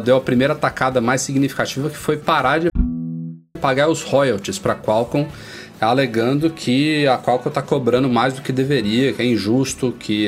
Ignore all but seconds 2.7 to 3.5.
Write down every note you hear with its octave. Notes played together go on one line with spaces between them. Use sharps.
E3 B3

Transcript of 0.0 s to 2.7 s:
deu a primeira atacada mais significativa que foi parar de